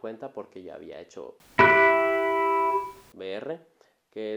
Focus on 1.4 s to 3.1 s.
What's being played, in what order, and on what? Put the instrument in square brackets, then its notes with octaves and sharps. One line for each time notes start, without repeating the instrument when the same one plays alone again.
[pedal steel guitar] E4 G4 F#6